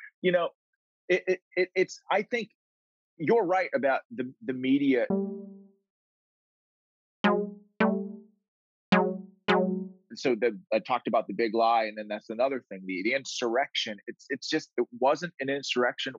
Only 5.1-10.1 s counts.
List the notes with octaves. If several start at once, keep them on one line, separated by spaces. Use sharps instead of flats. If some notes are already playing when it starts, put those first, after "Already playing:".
Already playing: G3 A3
F#3 G#3
G3 A3
F#3 G#3
F#3 G#3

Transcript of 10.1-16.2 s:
So the, I talked about the big lie, and then that's another thing. The the insurrection. It's it's just it wasn't an insurrection.